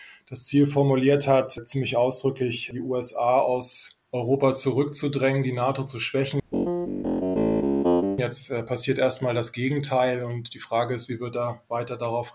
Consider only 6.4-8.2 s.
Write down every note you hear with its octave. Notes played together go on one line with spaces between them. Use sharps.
F#1
F3
G1
F1
F#2
A1
C#2
F2
G2